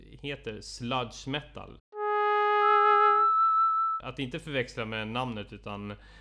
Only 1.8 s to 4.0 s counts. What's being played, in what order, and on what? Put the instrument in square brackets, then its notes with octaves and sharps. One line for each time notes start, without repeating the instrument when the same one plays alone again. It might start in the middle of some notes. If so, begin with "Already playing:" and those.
[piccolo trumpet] G#4
[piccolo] E6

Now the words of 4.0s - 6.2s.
Att inte förväxla med namnet utan...